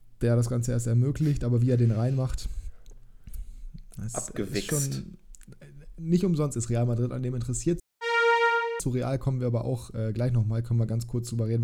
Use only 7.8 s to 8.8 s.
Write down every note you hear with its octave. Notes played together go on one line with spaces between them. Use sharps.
A#4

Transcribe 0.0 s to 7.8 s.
der das Ganze erst ermöglicht, aber wie er den reinmacht, abgewichst. Schon, nicht umsonst ist Real Madrid an dem interessiert.